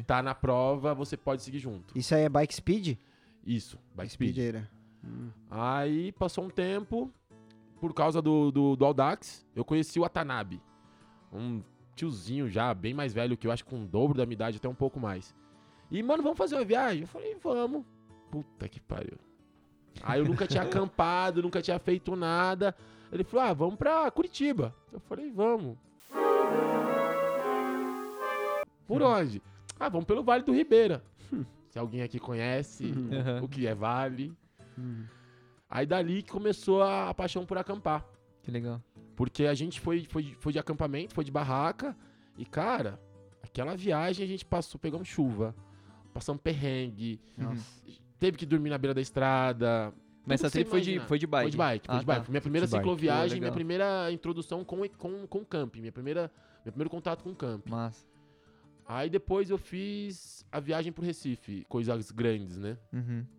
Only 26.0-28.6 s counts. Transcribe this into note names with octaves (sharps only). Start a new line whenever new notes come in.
C#4 D#4 G4 G#4 A#4 D#5
D#3 A3 B3 C#4 D#4 A#4
E3 C#5 E5
C4 F#4 G#4
G#4
G#4 C5 D5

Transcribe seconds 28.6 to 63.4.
Por onde? Ah, vamos pelo Vale do Ribeira. Se alguém aqui conhece Uhum. o que é Vale. Aí dali que começou a, a paixão por acampar. Que legal. Porque a gente foi, foi, foi de acampamento, foi de barraca. E, cara, aquela viagem a gente passou, pegamos chuva, passamos perrengue, Nossa. teve que dormir na beira da estrada. Mas essa trip foi de, foi de bike? Foi de bike, foi Ah, de bike. tá. Foi minha primeira De cicloviagem, minha primeira introdução com, com, com camping, minha primeira, meu primeiro contato com camping. Massa. Aí depois eu fiz a viagem pro Recife, coisas grandes, né? Uhum.